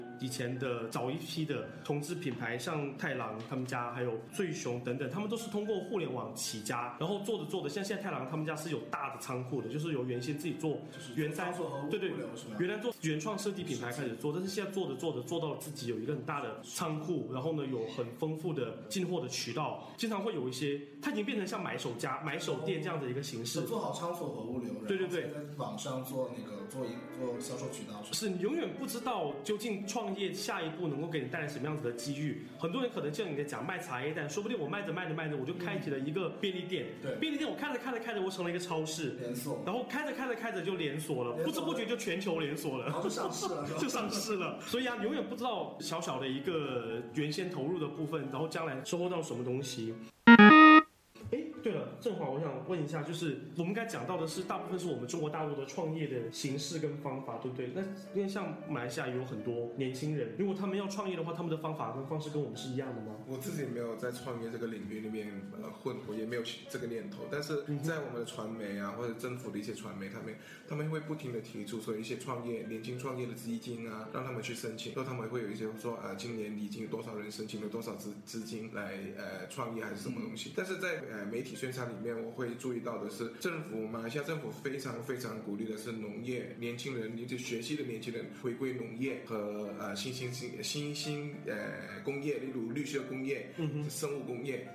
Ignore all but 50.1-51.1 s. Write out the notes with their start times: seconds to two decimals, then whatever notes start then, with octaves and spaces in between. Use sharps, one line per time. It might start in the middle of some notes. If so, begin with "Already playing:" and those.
50.27 A#3
50.39 G#3
50.50 D#4